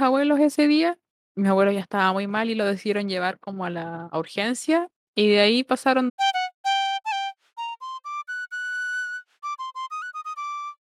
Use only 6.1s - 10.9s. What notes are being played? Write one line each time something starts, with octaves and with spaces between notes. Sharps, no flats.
G5
F#5
G5
A5
G5
A#5
C6
D6
F#6
F#6
D6
C6
C6
D#6
F#6
D#6
D#6
D6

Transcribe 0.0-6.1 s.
abuelos ese día, mi abuelo ya estaba muy mal y lo decidieron llevar como a la a urgencia y de ahí pasaron